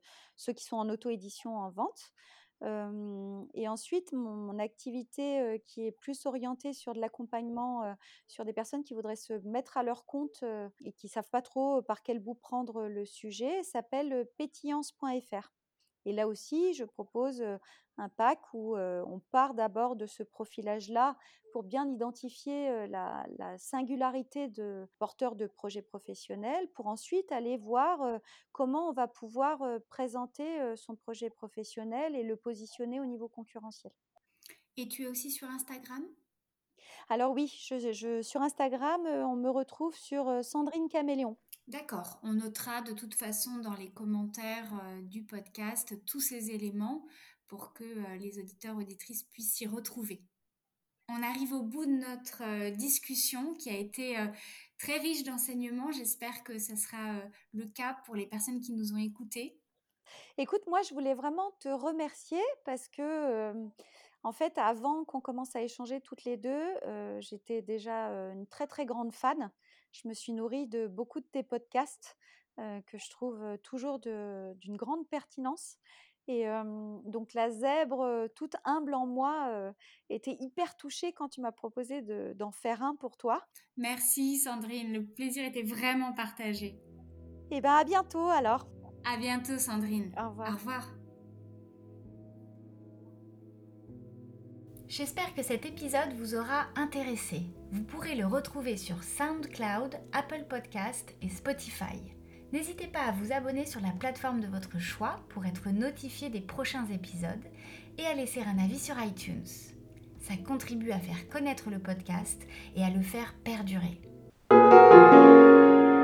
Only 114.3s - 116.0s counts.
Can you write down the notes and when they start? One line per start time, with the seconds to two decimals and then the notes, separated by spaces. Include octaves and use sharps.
114.51 A#2 G#4 B4
114.71 F#4 A#4
114.91 F3 F4 G#4
115.12 A#3 C#4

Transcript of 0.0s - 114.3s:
ceux qui sont en auto-édition en vente. et ensuite, mon, activité qui est plus orientée sur de l'accompagnement sur des personnes qui voudraient se mettre à leur compte et qui ne savent pas trop par quel bout prendre le sujet s'appelle pétillance.fr. Et là aussi, je propose un pack où on part d'abord de ce profilage-là pour bien identifier la, singularité de porteur de projets professionnels, pour ensuite aller voir comment on va pouvoir présenter son projet professionnel et le positionner au niveau concurrentiel. Et tu es aussi sur Instagram? Alors oui, je, sur Instagram, on me retrouve sur Sandrine Caméléon. D'accord, on notera de toute façon dans les commentaires euh, du podcast tous ces éléments pour que euh, les auditeurs auditrices puissent s'y retrouver. On arrive au bout de notre euh, discussion qui a été très riche d'enseignements. J'espère que ce sera le cas pour les personnes qui nous ont écoutés. Écoute, moi, je voulais vraiment te remercier parce que, en fait, avant qu'on commence à échanger toutes les deux, j'étais déjà une très, très grande fan je me suis nourrie de beaucoup de tes podcasts que je trouve toujours d'une grande pertinence. Et donc la zèbre, toute humble en moi, était hyper touchée quand tu m'as proposé d'en faire un pour toi. Merci Sandrine, le plaisir était vraiment partagé. Et bien à bientôt alors. À bientôt Sandrine. Au revoir. Au revoir. J'espère que cet épisode vous aura intéressé. Vous pourrez le retrouver sur SoundCloud, Apple Podcast et Spotify. N'hésitez pas à vous abonner sur la plateforme de votre choix pour être notifié des prochains épisodes et à laisser un avis sur iTunes. Ça contribue à faire connaître le podcast et à le faire perdurer.